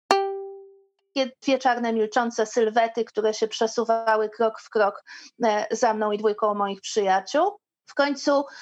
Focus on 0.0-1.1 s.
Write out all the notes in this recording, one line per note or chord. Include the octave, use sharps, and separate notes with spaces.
G4